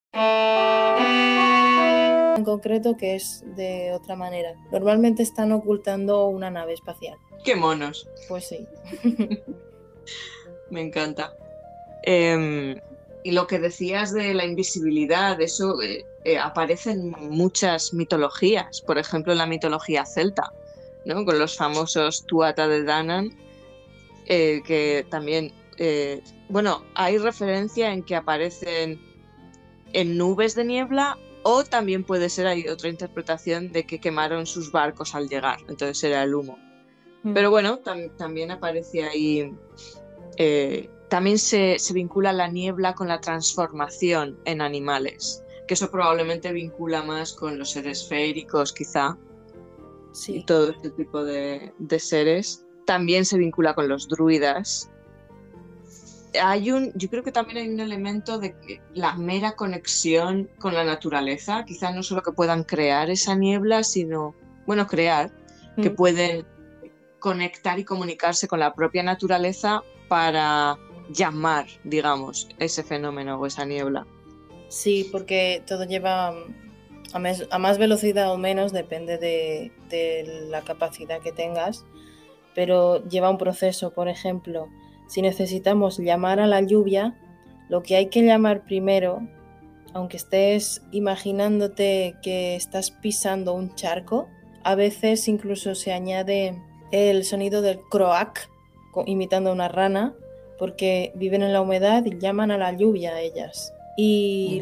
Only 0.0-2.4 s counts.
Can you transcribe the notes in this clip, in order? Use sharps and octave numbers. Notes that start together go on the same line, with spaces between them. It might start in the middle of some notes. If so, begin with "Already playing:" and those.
A3
G4
B3
F#4
E4